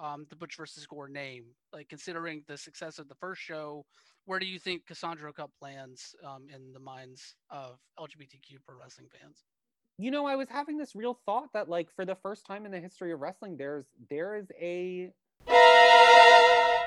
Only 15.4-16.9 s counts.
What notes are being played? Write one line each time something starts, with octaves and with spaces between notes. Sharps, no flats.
B4 E5 F5 A#5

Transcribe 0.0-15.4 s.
um, the Butch versus Gore name? Like considering the success of the first show, where do you think Cassandro Cup lands um, in the minds of LGBTQ pro wrestling fans? you know i was having this real thought that like for the first time in the history of wrestling there's there is a